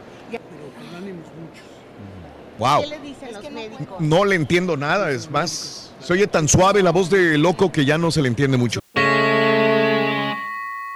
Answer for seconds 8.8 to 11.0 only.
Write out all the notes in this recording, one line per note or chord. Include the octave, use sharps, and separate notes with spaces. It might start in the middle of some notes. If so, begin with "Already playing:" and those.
C#3 G#3 A3 C#6 A#6 B6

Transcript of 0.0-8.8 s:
Pero con ánimos muchos. Wow. ¿Qué le dicen los médicos? No le entiendo nada, es más. Se oye tan suave la voz de loco que ya no se le entiende mucho.